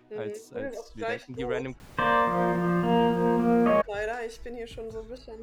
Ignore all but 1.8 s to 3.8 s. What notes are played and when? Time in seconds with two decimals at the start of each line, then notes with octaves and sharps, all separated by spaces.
1.99 A#3 C5 D5
2.27 F3
2.55 F3
2.83 A#3
3.11 F3
3.39 A#3
3.66 G#3 C#5 D#5